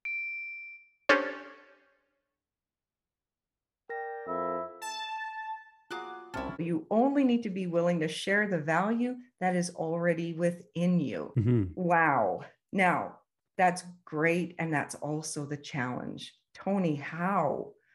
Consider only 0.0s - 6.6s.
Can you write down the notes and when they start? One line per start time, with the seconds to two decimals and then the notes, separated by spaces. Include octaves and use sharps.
0.05 D7
1.09 C#4 D4 G4 A4 C5 C#5
3.89 A#4 D5 G5 A#6
4.26 F2 E4 E5
4.82 A5
5.91 F4 F#4 G#4 A#5 D6 F#6
6.34 C2 C3 C#4 E4 A5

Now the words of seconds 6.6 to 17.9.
You only need to be willing to share the value that is already within you. Mm-hmm. Wow. Now, that's great. And that's also the challenge. Tony, how?